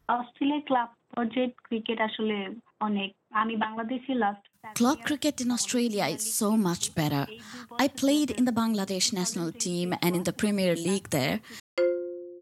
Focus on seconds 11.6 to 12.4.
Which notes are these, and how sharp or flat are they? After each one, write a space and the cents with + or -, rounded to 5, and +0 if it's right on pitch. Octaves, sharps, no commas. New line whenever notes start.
F4 +15 C5 +0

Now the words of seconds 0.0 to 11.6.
Australia club পর্যায়ে cricket আসলে অনেক আমি Bangladeshi last Club cricket in Australia is so much better. I played in the Bangladesh national team and in the Premier League there,